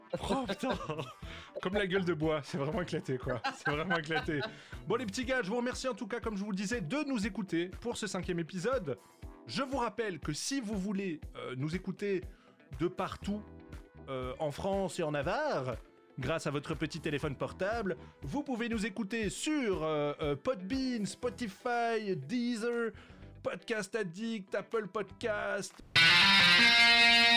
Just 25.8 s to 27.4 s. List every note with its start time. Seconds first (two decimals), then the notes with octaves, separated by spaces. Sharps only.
25.97 E3
26.09 F3
26.21 G3
26.40 F3
26.59 A#3